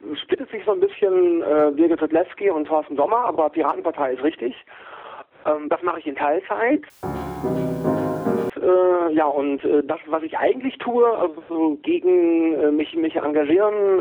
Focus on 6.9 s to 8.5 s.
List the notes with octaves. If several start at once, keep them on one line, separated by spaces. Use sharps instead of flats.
D2 C#3 F3
C3 E3 G3 B3 D#4
G#2 D#3 G#3 C4 F4
B2 G3 A#3 C#4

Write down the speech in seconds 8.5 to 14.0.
Äh, ja, und äh, das, was ich eigentlich tue, also gegen äh, mich, mich engagieren,